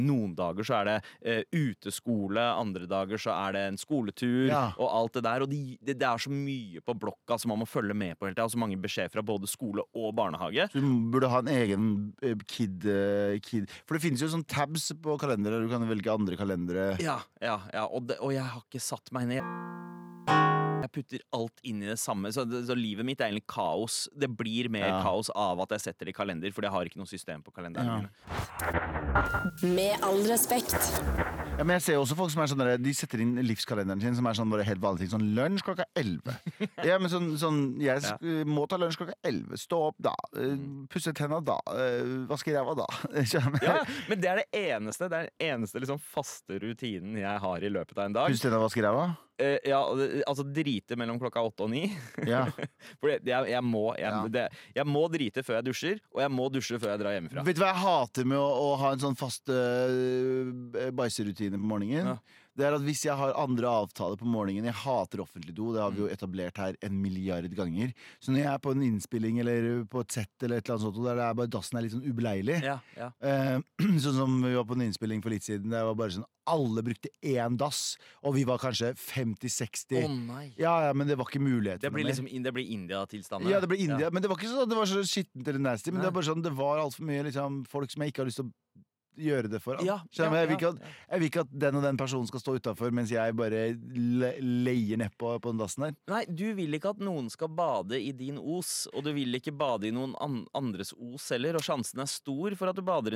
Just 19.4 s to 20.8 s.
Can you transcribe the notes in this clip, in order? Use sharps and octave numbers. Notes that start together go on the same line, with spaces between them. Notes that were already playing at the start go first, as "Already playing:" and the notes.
Already playing: F3 A#3
D#3 G#3 C#4 F#4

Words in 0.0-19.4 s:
Noen dager så er det uh, uteskole, andre dager så er det en skoletur, Ja. og alt det der. Og de, det, det er så mye på blokka som man må følge med på hele tida. Så mange beskjeder fra både skole og barnehage. Så du burde ha en egen eh, kid, eh, kid For det finnes jo sånn tabs på kalendere, du kan velge andre kalendere. Ja, ja, ja. Og, det, og jeg har ikke satt meg ned.